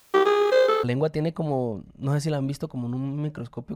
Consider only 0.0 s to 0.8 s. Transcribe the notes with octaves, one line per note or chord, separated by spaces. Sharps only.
G4
G#4
C5
A4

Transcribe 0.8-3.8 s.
lengua tiene como, no sé si la han visto como en un microscopio